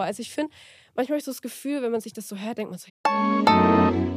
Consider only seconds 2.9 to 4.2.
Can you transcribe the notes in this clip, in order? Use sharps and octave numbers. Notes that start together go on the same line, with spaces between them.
G#3 A#3 C#4 C#5 A5
F#2 A3 B3 D#4 E4 A4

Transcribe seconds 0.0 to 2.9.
Also ich finde, manchmal habe ich so das Gefühl, wenn man sich das so hört, denkt man so,